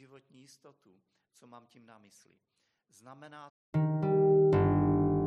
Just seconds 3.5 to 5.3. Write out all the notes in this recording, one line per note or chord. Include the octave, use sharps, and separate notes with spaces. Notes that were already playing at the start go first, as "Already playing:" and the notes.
D#3
G3
G1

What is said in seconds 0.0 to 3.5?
životní jistotu, co mám tím na mysli? Znamená